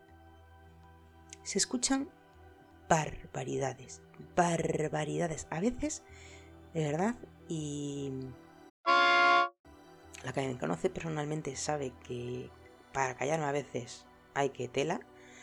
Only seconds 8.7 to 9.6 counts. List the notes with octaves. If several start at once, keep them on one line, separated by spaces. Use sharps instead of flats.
F4 C#5 F5